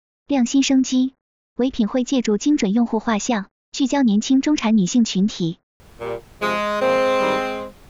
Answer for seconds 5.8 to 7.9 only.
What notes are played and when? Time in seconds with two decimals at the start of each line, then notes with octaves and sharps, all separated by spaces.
6.01 A#2 G3
6.40 C3 F3 G#3
6.81 A#2 F3 G#3 C4
7.20 G2 D#3 G3